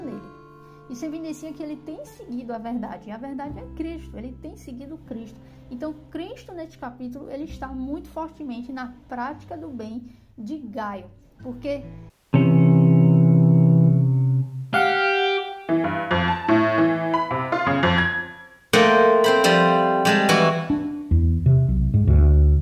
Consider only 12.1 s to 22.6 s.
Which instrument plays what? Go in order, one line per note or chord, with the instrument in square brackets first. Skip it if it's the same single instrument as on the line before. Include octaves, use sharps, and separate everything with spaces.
[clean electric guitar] C3 C#4 [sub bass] E3
[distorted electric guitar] G4 [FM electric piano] F5 F#5
[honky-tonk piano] E3
G2
F2
A5
A2
E3
B5
C3
F4
C#3
F2
G#6
[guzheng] A3 A#3 C5 D#5 F#5 G5
C4 C5 B5
F3 G3 C5
G3 G#3 A5
E3 E4 F#4
[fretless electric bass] D4
E2
C3
B1
G#2
D2